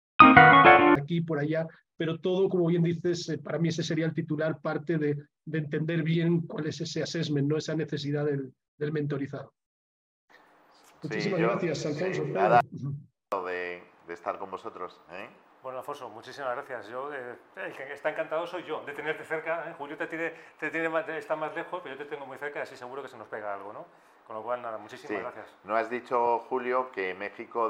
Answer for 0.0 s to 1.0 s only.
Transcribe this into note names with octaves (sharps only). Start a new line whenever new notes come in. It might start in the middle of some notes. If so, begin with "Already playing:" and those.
A#3 C4 D#4 D#6
D#3 F#4 B4 F5 F#5
C#4 C#6
F4 A4 C#5 D5 F#5
D4 F4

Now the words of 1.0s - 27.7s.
aquí, por allá, pero todo, como bien dices, eh, para mí ese sería el titular, parte de, entender bien cuál es ese assessment, no esa necesidad del, mentorizado. Muchísimas gracias, Alfonso. de, de estar con vosotros. ¿eh? Bueno, Alfonso, muchísimas gracias. Yo, eh, el que está encantado soy yo de tenerte cerca. ¿eh? Julio te tiene, te tiene más, está más lejos, pero yo te tengo muy cerca y así seguro que se nos pega algo, ¿no? Con lo cual, nada, muchísimas gracias. No has dicho, Julio, que México